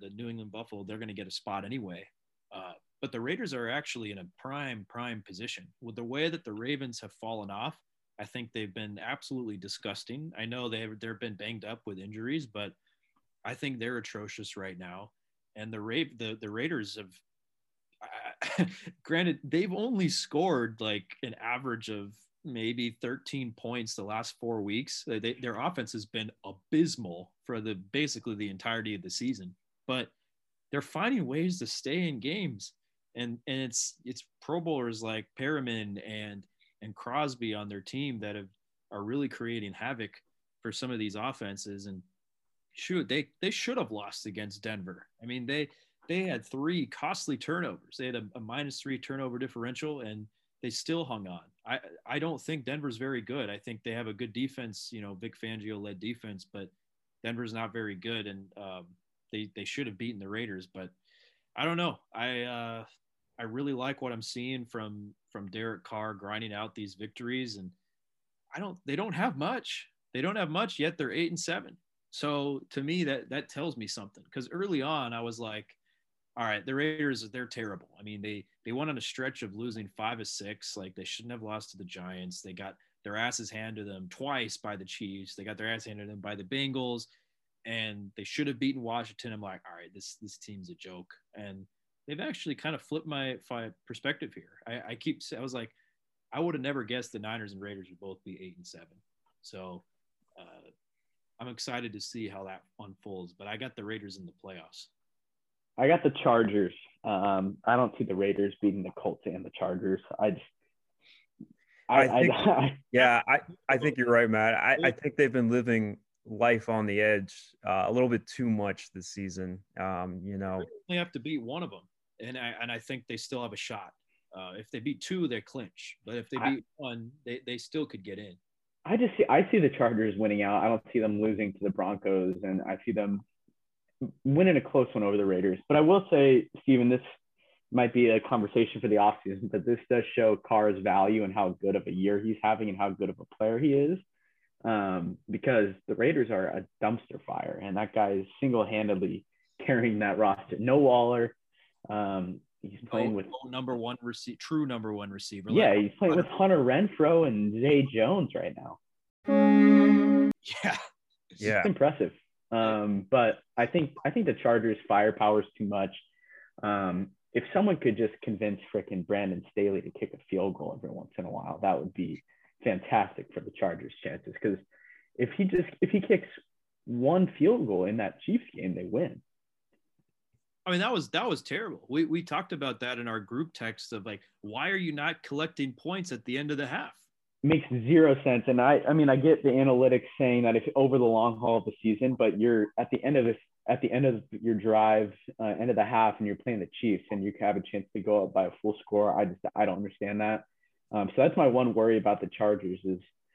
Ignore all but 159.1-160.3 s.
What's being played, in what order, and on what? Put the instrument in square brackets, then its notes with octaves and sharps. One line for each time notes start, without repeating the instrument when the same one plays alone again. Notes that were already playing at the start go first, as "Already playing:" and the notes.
[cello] G#3 [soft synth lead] C#4